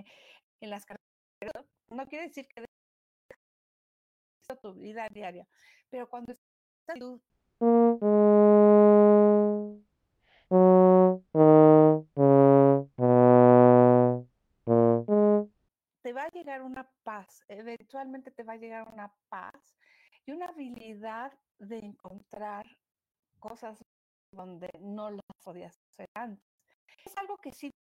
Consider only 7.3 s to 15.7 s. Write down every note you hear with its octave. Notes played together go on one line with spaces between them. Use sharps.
A#3
G#3
F#3
D#3
C#3
B2
A#2
G#3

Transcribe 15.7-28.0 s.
te va a llegar una paz, eventualmente te va a llegar una paz y una habilidad de encontrar cosas donde no las podías hacer antes. Es algo que sí